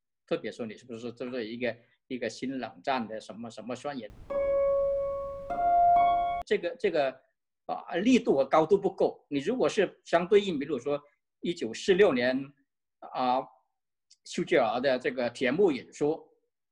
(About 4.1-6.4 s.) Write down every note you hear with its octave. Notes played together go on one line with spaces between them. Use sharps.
C#5
F5
C#6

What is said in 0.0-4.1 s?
特别说你是不是就是一个一个新冷战的什么什么宣言？